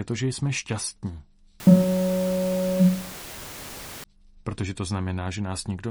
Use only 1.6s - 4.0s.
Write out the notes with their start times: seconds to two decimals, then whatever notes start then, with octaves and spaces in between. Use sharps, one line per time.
1.67 F#3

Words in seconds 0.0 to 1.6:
to, že jsme šťastní.